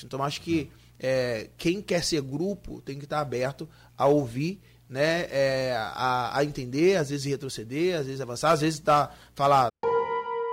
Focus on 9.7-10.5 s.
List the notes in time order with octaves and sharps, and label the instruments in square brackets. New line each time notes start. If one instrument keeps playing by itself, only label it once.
[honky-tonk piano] A#4 [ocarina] B5